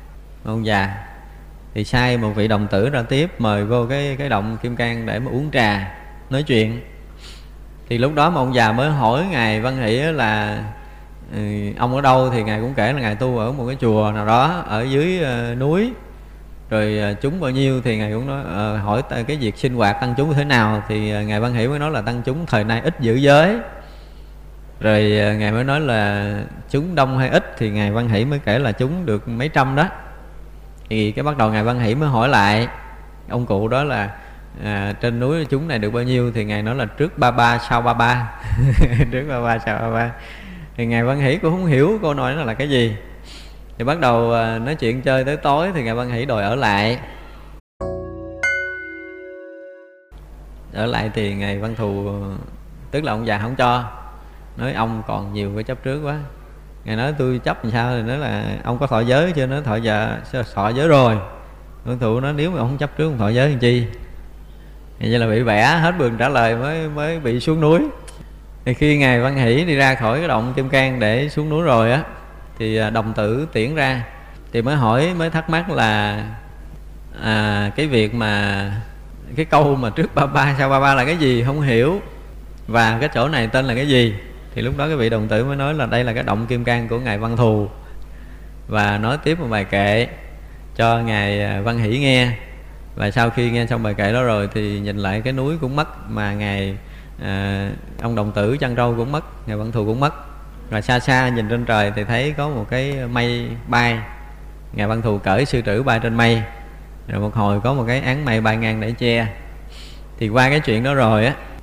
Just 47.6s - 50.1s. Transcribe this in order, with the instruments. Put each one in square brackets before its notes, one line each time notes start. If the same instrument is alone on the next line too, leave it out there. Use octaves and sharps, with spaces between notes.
[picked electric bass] A#1 F2 [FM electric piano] E4 F#4 C#5
[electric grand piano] F#6 C7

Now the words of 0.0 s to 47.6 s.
Ông già thì sai một vị đồng tử ra tiếp mời vô cái cái động kim cang để mà uống trà, nói chuyện. Thì lúc đó mà ông già mới hỏi ngài văn hỷ là ừ, ông ở đâu? Thì ngài cũng kể là ngài tu ở một cái chùa nào đó ở dưới ờ, núi rồi à, chúng bao nhiêu thì ngài cũng nói uh, hỏi cái việc sinh hoạt tăng chúng như thế nào thì uh, ngài văn hiểu mới nói là tăng chúng thời nay ít giữ giới. Rồi uh, ngài mới nói là chúng đông hay ít thì ngài văn hỷ mới kể là chúng được mấy trăm đó. Thì cái bắt đầu ngài văn hỷ mới hỏi lại ông cụ đó là à, trên núi chúng này được bao nhiêu thì ngài nói là trước ba ba sau ba ba. Trước ba ba sau ba ba. Thì ngài văn hỷ cũng không hiểu câu nói nó là cái gì thì bắt đầu à, nói chuyện chơi tới tối thì ngài văn hỷ đòi ở lại.